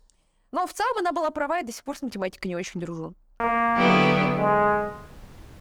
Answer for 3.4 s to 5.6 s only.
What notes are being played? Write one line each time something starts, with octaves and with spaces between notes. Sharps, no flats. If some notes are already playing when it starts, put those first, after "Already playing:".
Already playing: A#3
D3 F#3 B3 E4 G4
G#3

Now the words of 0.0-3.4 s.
Но в целом она была права, и до сих пор с математикой не очень дружу.